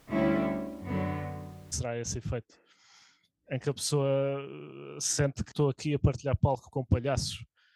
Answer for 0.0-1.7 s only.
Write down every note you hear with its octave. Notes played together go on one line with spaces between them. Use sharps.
D2 D3 G3 C#4 E4
F#2 D3 F#3 B3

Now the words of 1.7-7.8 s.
será esse efeito. em que a pessoa sente que estou aqui a partilhar palco com palhaços.